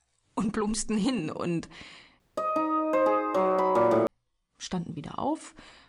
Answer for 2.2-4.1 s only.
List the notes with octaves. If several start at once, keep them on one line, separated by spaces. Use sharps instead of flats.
D#5
D#4
C5
G#4
F#3
B5
A#2
A2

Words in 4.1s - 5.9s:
standen wieder auf.